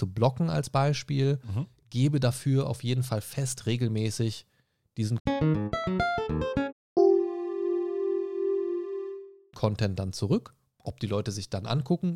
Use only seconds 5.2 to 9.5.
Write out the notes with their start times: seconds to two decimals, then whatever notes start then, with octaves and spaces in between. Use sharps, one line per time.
5.27 C#4
5.41 D#3
5.55 G#2
5.73 E5
5.87 F#3
6.00 F5
6.18 A4
6.29 D#2
6.41 C5
6.57 C#4
6.97 F4 G4